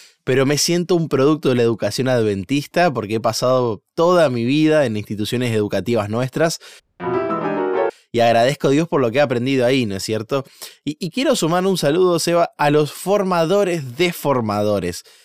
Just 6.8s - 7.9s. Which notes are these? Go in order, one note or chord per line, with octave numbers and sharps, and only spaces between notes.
F2 B2
E4 G4
E3 G#3 E6
D4 D#4 G4 G#5
F#4 A#4
F4 G4 A4 A#4 C#5 G5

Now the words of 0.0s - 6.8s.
pero me siento un producto de la educación adventista porque he pasado toda mi vida en instituciones educativas nuestras